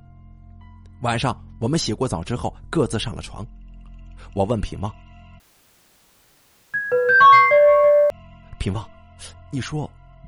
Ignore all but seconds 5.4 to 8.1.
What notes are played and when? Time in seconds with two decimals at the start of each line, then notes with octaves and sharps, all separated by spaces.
6.74 G#6
6.92 B4
7.09 G6
7.20 C#6
7.32 C7
7.51 D5
7.83 D5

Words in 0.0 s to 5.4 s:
晚上我们洗过澡之后，各自上了床。我问品旺